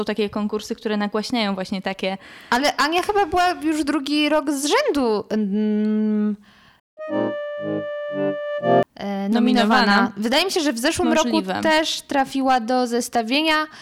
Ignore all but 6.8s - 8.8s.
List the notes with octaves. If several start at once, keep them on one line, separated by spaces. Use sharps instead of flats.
D#5
A#2 G#3 C4 D#4 D5
G#2 D#3 G#3
D3 G3 D4
C3 F3 A#3 D5